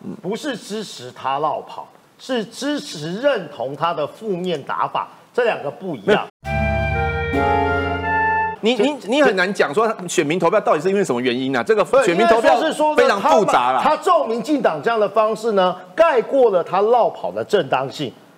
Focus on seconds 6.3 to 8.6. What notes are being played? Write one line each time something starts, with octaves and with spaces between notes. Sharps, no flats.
D2 G#2 E5 G5
F2 A#4
C#4 G#4 A4 F5
A5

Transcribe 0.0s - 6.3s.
不是支持他绕跑，是支持认同他的负面打法，这两个不一样。